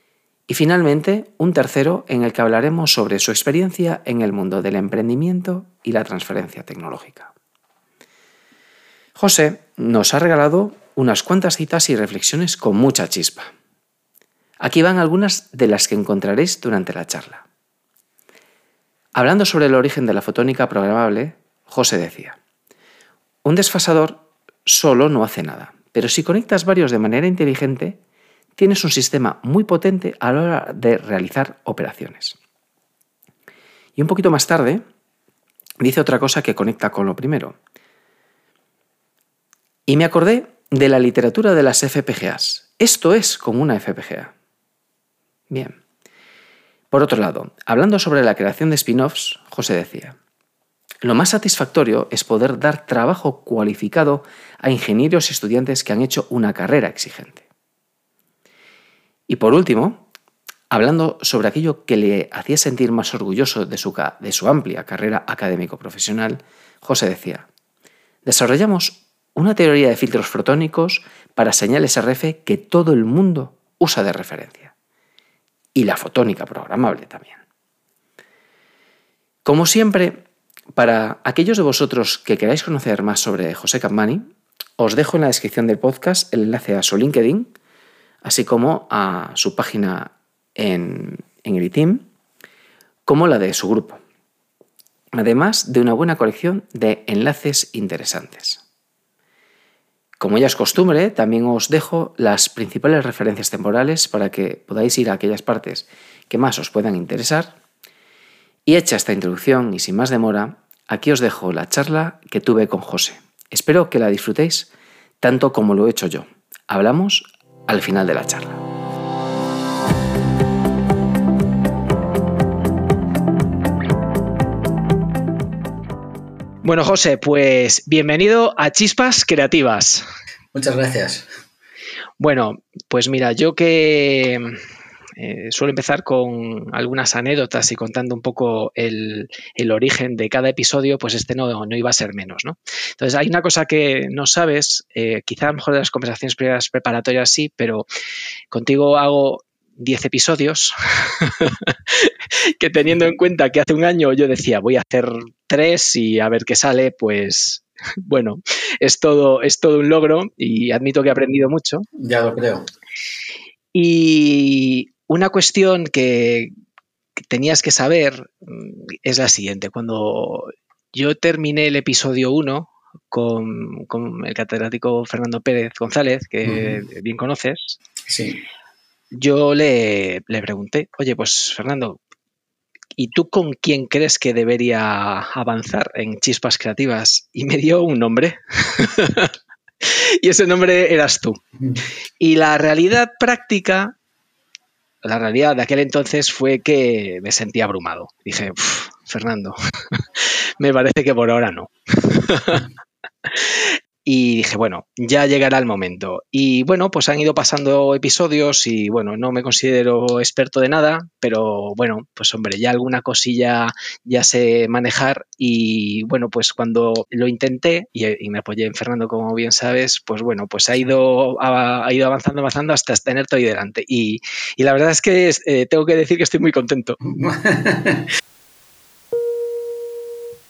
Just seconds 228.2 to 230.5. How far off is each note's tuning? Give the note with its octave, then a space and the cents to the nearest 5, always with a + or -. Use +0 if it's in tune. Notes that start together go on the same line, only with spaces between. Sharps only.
A#4 +25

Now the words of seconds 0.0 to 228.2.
Y finalmente, un tercero en el que hablaremos sobre su experiencia en el mundo del emprendimiento y la transferencia tecnológica. José nos ha regalado unas cuantas citas y reflexiones con mucha chispa. Aquí van algunas de las que encontraréis durante la charla. Hablando sobre el origen de la fotónica programable, José decía, un desfasador solo no hace nada, pero si conectas varios de manera inteligente, tienes un sistema muy potente a la hora de realizar operaciones. Y un poquito más tarde, dice otra cosa que conecta con lo primero. Y me acordé de la literatura de las FPGAs. Esto es como una FPGA. Bien. Por otro lado, hablando sobre la creación de spin-offs, José decía, lo más satisfactorio es poder dar trabajo cualificado a ingenieros y estudiantes que han hecho una carrera exigente. Y por último, hablando sobre aquello que le hacía sentir más orgulloso de su, de su amplia carrera académico-profesional, José decía, desarrollamos una teoría de filtros fotónicos para señales RF que todo el mundo usa de referencia y la fotónica programable también. Como siempre, para aquellos de vosotros que queráis conocer más sobre José Capmani, os dejo en la descripción del podcast el enlace a su LinkedIn, así como a su página en, en el como la de su grupo. Además de una buena colección de enlaces interesantes. Como ya es costumbre, también os dejo las principales referencias temporales para que podáis ir a aquellas partes que más os puedan interesar. Y hecha esta introducción y sin más demora, aquí os dejo la charla que tuve con José. Espero que la disfrutéis tanto como lo he hecho yo. Hablamos al final de la charla. Bueno, José, pues bienvenido a Chispas Creativas. Muchas gracias. Bueno, pues mira, yo que, eh, suelo empezar con algunas anécdotas y contando un poco el, origen de cada episodio, pues este no, no, iba a ser menos, ¿no? Entonces, hay una cosa que no sabes, eh, quizá a lo mejor de las conversaciones preparatorias sí, pero contigo hago 10 episodios, que teniendo en cuenta que hace un año yo decía, voy a hacer 3 y a ver qué sale, pues bueno, es todo, es todo un logro y admito que he aprendido mucho. Ya lo creo. Y una cuestión que tenías que saber mm, es la siguiente. Cuando yo terminé el episodio 1 con, el catedrático Fernando Pérez González, que bien conoces, yo le, le pregunté, oye, pues Fernando, ¿y tú con quién crees que debería avanzar en chispas creativas? Y me dio un nombre. y ese nombre eras tú. Y la realidad práctica, la realidad de aquel entonces fue que me sentí abrumado. Dije, Fernando, me parece que por ahora no. Y dije, bueno, ya llegará el momento. Y bueno, pues han ido pasando episodios y bueno, no me considero experto de nada, pero bueno, pues hombre, ya alguna cosilla ya sé manejar y bueno, pues cuando lo intenté y, me apoyé en Fernando, como bien sabes, pues bueno, pues ha ido, ha, ido avanzando, avanzando hasta tenerte ahí delante. Y, la verdad es que eh, tengo que decir que estoy muy contento.